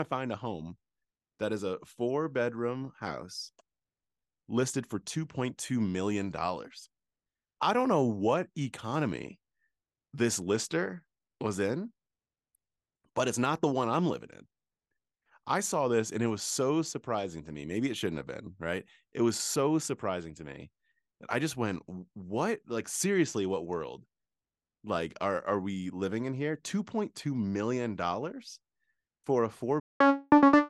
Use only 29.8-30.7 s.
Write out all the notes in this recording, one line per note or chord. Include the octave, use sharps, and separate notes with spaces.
C#4
D4
C#4
D4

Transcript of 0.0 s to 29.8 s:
to find a home that is a four bedroom house listed for $2.2 million. I don't know what economy this lister was in, but it's not the one I'm living in. I saw this and it was so surprising to me. Maybe it shouldn't have been, right? It was so surprising to me. I just went, what? Like, seriously, what world? Like, are, are we living in here? $2.2 million for a four